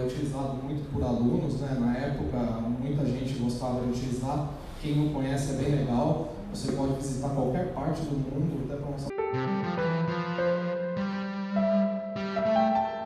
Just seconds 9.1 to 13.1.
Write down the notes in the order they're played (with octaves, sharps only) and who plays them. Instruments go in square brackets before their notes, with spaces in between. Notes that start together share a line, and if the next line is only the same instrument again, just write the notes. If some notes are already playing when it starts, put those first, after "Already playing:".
Already playing: [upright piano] G4
A4
[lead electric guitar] C3
G3
F3
[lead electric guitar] E3 [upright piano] B4
[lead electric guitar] F3
[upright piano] C5
[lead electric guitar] G3
[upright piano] E5
[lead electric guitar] G3
[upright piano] E5
[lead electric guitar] A3
[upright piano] G5
A5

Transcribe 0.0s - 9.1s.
utilizado muito por alunos, né? na época muita gente gostava de utilizar, quem não conhece é bem legal, você pode visitar qualquer parte do mundo, até para mostrar